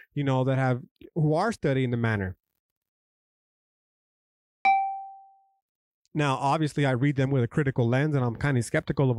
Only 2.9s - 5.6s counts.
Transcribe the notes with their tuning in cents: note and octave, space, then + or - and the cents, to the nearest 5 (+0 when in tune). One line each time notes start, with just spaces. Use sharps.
G5 -10